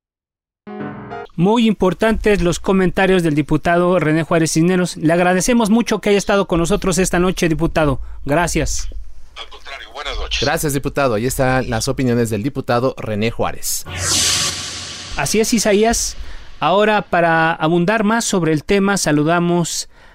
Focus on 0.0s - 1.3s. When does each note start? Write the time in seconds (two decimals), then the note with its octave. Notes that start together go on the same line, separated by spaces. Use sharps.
0.67 G#3 F#4 F#5
0.80 G#2 D3 B3
0.91 B1
1.10 G#4 A#4 F5 F#5 G#5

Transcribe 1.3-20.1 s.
Muy importantes los comentarios del diputado René Juárez Cisneros. Le agradecemos mucho que haya estado con nosotros esta noche, diputado. Gracias. Al contrario, buenas noches. Gracias, diputado. Ahí están las opiniones del diputado René Juárez. Así es, Isaías. Ahora, para abundar más sobre el tema, saludamos